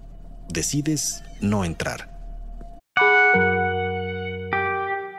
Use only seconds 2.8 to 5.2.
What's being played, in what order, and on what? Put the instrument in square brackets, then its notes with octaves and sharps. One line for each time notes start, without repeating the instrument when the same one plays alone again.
[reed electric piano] G#4 B5 D6 [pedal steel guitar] F#5
[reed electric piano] F#2 F#3 A#4
[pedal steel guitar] G4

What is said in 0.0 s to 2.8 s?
Decides no entrar.